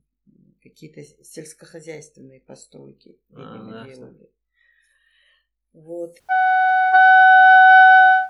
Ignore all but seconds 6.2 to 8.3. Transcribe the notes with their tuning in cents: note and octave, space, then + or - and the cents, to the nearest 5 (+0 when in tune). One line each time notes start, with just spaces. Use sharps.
F#5 +15
F#5 +25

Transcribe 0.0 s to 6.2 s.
какие-то сельскохозяйственные постройки а, делали. Вот,